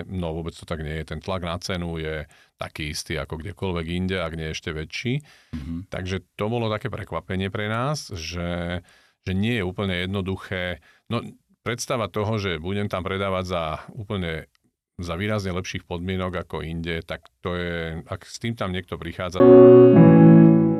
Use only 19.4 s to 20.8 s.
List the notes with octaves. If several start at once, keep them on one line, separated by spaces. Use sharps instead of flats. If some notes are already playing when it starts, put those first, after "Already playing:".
Already playing: B2 C#4
A2 E3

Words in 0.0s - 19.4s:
No vôbec to tak nie je. Ten tlak na cenu je taký istý ako kdekoľvek inde, ak nie ešte väčší. Mm-hmm. Takže to bolo také prekvapenie pre nás, že, že nie je úplne jednoduché. No, predstava toho, že budem tam predávať za úplne za výrazne lepších podmienok ako inde, tak to je, ak s tým tam niekto prichádza,